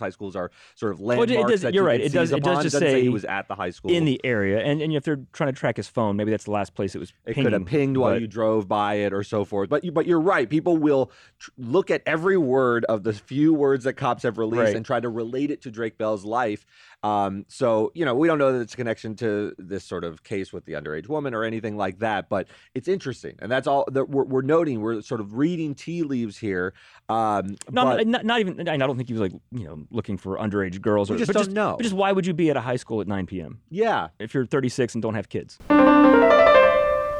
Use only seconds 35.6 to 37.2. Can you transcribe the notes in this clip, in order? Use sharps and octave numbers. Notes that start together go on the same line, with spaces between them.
D4
C4
D4
C4
A#4
E5
D5
E5
D5
C5
D5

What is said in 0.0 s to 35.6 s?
High schools are sort of it does- landmarks that you're you right, it does- it does just Doesn't say he was at the high school In the area. And, and if they're trying to track his phone, maybe that's the last place it was It pinging. could have pinged while you drove by it or so forth. But you, but you're right. People will tr- look at every word of the few words that cops have released Right. and try to relate it to Drake Bell's life. Um, so you know, we don't know that it's a connection to this sort of case with the underage woman or anything like that. But it's interesting, and that's all that we're, we're noting. We're sort of reading tea leaves here. Um, No, but not, not even. I don't think he was like you know looking for underage girls. Or, just don't just, know. But just why would you be at a high school at 9 p.m. yeah, if you're 36 and don't have kids?